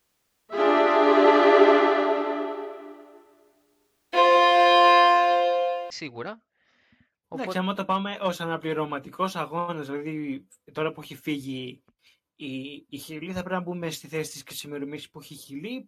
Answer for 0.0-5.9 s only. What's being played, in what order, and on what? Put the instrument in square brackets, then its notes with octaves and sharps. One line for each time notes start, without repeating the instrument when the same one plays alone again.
[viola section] D4 F4 G4 G#4 E5
[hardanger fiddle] F4 C5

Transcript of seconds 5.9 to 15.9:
σίγουρα. Οπότε... Εντάξει, άμα το πάμε ως αναπληρωματικός αγώνας, δηλαδή τώρα που έχει φύγει η, η Χιλή, θα πρέπει να μπούμε στη θέση της κρίσιμη που έχει η Χιλή,